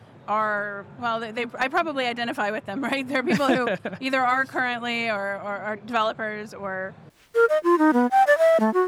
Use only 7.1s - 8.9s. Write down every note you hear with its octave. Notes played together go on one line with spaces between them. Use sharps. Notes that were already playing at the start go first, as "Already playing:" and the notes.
A#4
D#5
F4
D#4
B3
G5
D5
E5
A3
F#4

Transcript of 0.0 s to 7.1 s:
are well they, they I probably identify with them, right? They're people who either are currently or, or are developers or